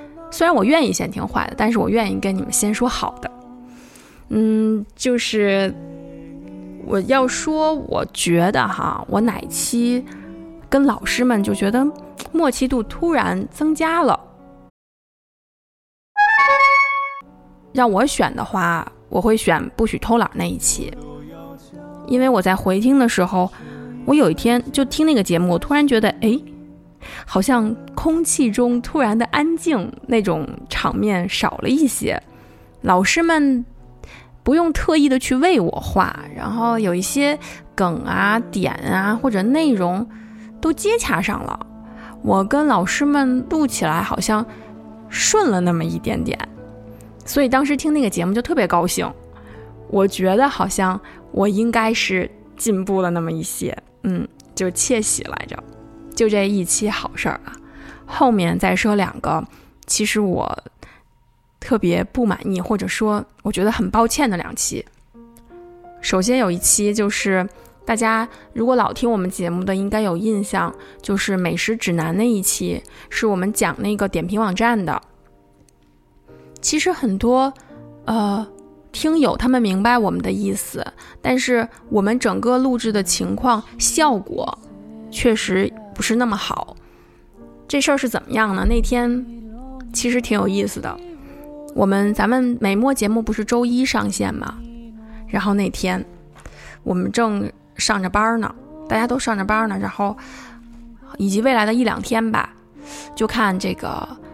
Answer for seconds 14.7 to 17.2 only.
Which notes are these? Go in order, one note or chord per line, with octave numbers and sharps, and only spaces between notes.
G#5
A5
C#6
C#5
C#6